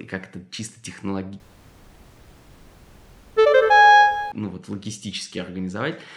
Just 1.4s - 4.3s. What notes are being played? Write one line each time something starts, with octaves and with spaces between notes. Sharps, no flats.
A4
D5
C5
A4
G#5